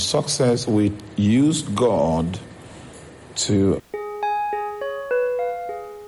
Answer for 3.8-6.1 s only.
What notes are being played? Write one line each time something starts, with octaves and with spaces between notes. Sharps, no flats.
G#4
G#5
G#4
C#5
B4
F5
G#4